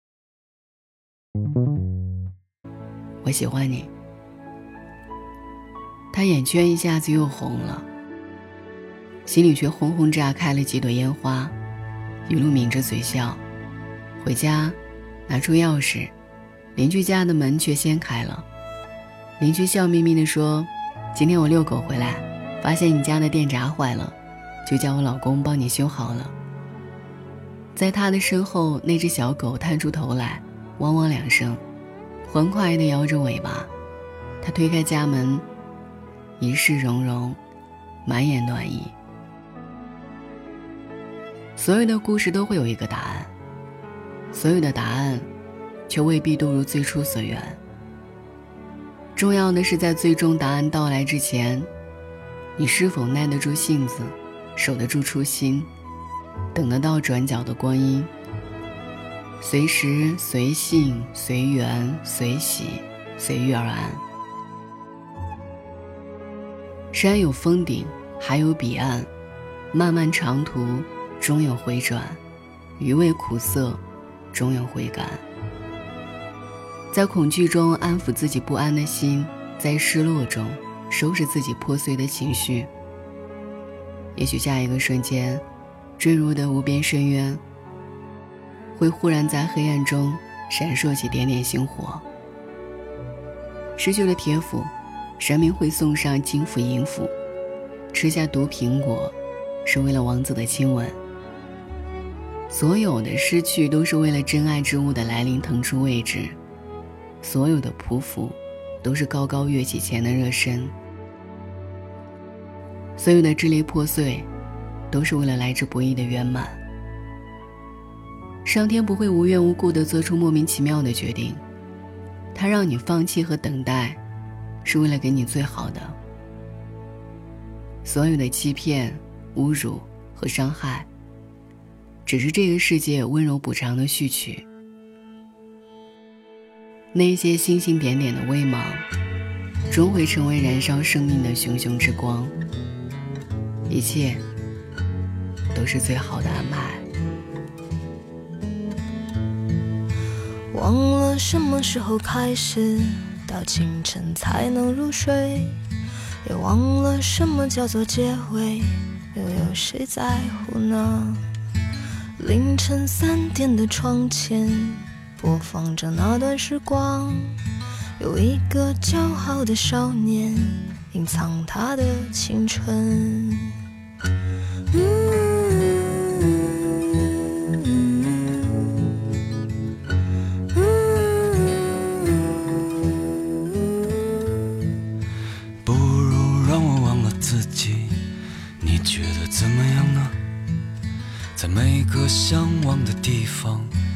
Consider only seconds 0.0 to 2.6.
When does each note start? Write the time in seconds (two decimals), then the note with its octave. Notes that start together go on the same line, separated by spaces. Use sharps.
1.35 G#2
1.45 D3
1.56 B2
1.66 D3
1.77 F#2